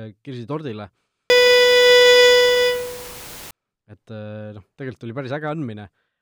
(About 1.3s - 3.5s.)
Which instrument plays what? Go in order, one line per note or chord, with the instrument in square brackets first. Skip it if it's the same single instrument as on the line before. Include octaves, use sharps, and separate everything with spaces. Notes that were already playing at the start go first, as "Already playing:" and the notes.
Already playing: [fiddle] B4